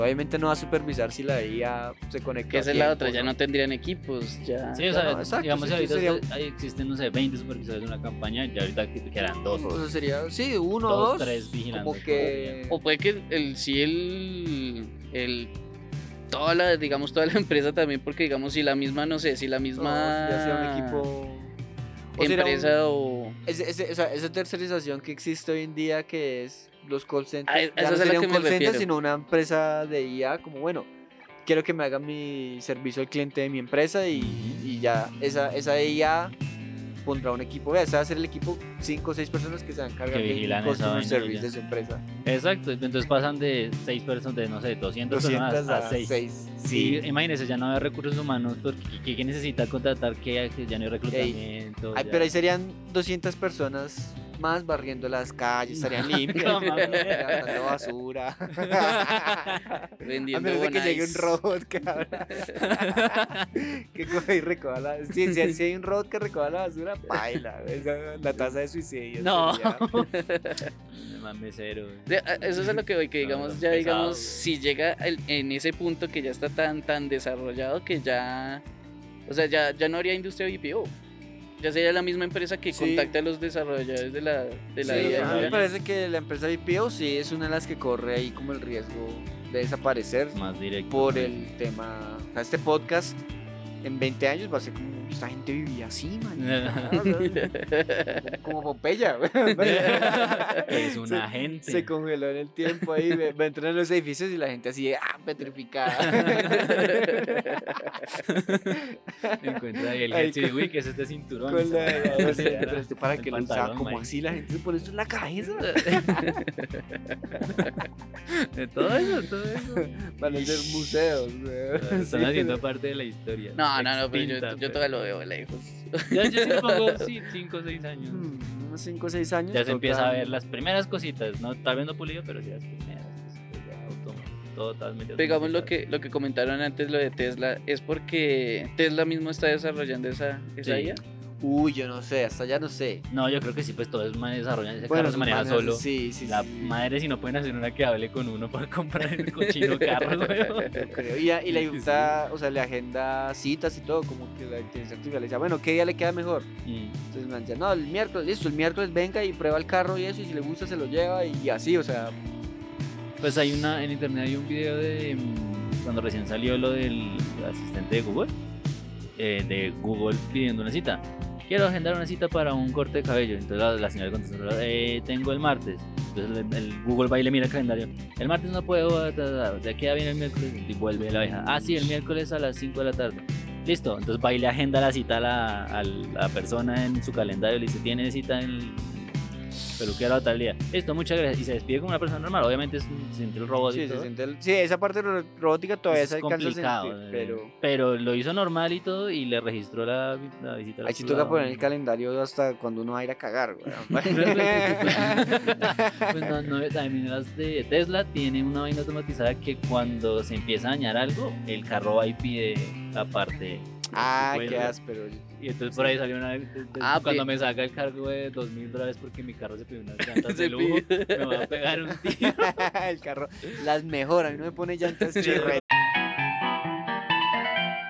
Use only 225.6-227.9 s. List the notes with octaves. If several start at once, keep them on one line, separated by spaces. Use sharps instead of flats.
C#3 G#5 A#5
F#3 B3 E4 F#5 G#5
C#3 G5 A5
F#3 B3 E4
E3
G3 A#3
E3 A5 B5
A5 B5
G3 A#3 D#5 F5
E5 F#5
F3 F5 G5